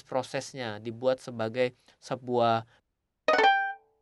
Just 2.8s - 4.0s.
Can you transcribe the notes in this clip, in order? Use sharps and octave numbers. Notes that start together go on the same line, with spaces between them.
D#5
F#5
A4
G5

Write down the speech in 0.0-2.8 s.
prosesnya, dibuat sebagai sebuah